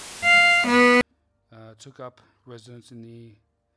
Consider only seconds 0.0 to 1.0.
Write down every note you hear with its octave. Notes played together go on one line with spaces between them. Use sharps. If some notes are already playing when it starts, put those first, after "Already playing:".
F5
B3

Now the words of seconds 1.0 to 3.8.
uh, took up residence in the